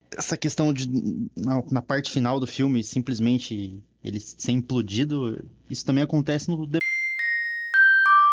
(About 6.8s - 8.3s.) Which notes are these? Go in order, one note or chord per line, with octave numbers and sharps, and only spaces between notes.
C7
A#6
G6
D6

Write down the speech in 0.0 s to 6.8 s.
essa questão de, na, na, parte final do filme, simplesmente ele ser implodido, isso também acontece no The